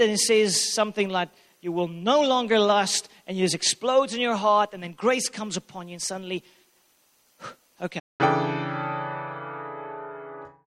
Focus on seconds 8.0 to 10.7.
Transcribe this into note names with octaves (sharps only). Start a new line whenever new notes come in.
C#3 E3 D4 A4 G5